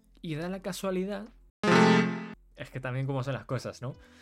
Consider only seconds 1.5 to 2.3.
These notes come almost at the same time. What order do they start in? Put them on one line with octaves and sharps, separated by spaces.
G#3 F3 C3 A3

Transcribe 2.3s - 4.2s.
Es que también como son las cosas, ¿no?